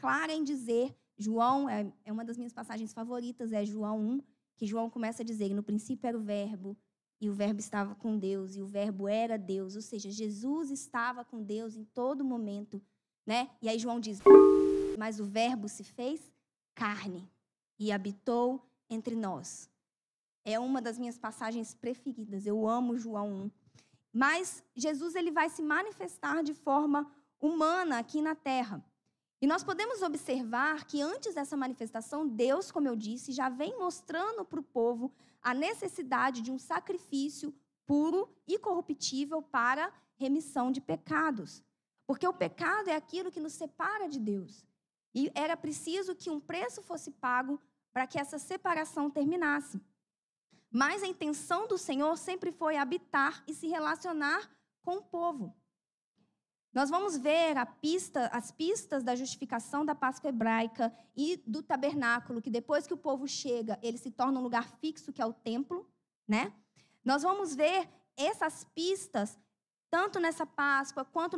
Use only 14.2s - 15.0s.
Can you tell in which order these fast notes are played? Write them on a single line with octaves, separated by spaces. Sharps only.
G4 D#4 A4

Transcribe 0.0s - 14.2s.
clara em dizer, João, é, é uma das minhas passagens favoritas, é João 1, que João começa a dizer: no princípio era o Verbo, e o Verbo estava com Deus, e o Verbo era Deus. Ou seja, Jesus estava com Deus em todo momento. Né? E aí João diz: